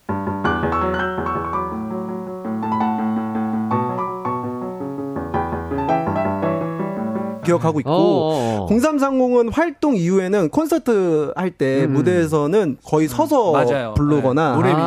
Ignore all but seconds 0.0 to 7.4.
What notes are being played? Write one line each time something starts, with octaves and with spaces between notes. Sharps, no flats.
G2
G2
E2 D6 F#6
E2
C#6 E6
F#3
F#6
F#3 E6 G6
E2
C#6 E6
E2
C#6
F#3 B5 D6
A2
F#3
F#3
F#3
A2
A2 A5
B5
A2 F#5 A5
A2
A2
A2
A2
B2 A5 C#6
F#3
B5 D6
F#3
B2 A5 C#6
B2
F#3
C#3
C#3
E2
E2 G5 B5
E2
C#3
A5
E3 E5 G5
G2
E5 G5
G2
E3 C#5 E5
E3
G3
A2
G3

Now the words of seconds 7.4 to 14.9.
기억하고 있고, 어어어. 0330은 활동 이후에는 콘서트 할때 음. 무대에서는 거의 서서 맞아요. 부르거나 네, 노래 아.